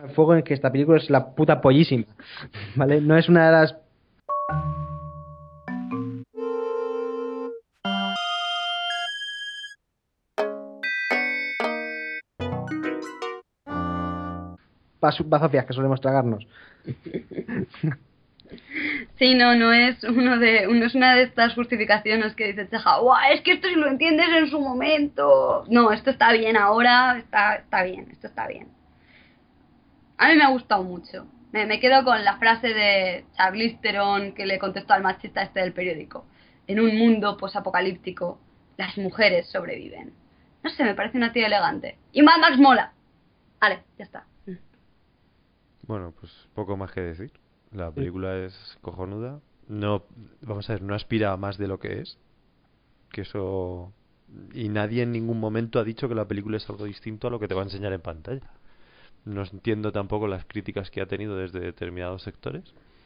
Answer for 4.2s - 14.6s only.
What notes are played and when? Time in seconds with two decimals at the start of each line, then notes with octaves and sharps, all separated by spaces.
4.29 D5 C#6
4.49 D#2 D3 D#3
5.68 F#3 B3
5.91 A#2 C4
6.36 C4 A4 A#4
7.85 G3 F5 G7
8.16 D#6
8.90 G#6
10.38 G#3 C#4
10.83 G6 B6 D#7
11.11 B3 D4 C#5 C#7
11.60 A#3 D#4
12.40 F#2 C#3 B3 B4 A5
12.52 B2 D#3 F#3
12.68 D#4 F#6
12.83 C4 D#4 E4 F#4 A#4 B4
13.02 B5 C6 E6 F#6 B6
13.22 F#4 A#4 F#5 C6 D6
13.68 F2 D4